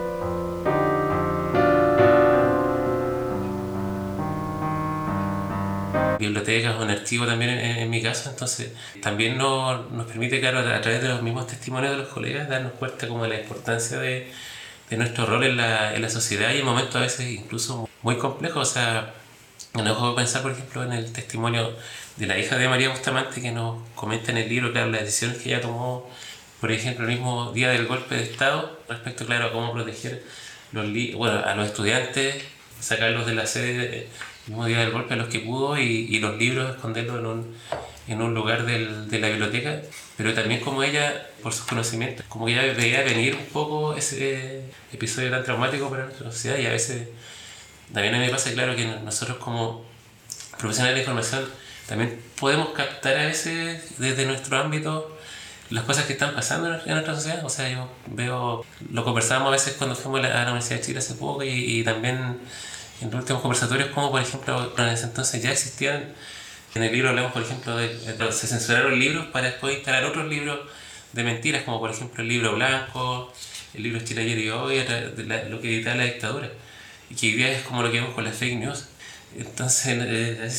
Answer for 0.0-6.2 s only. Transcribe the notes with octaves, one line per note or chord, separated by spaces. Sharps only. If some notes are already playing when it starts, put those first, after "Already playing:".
Already playing: F3 B4 D5
F2
D3 D#4 G4
F2
B2 D4 F4
B2 D4 F4
C4
B2 D4
B2
G2
G2
D#3
D#3
G2
G2
D#3 C4 D#4